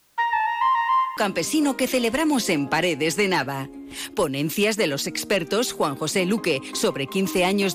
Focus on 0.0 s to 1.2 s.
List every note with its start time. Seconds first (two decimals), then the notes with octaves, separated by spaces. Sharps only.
0.18 A#5
0.33 A5
0.47 A#5
0.61 C6
0.75 A#5
0.89 C6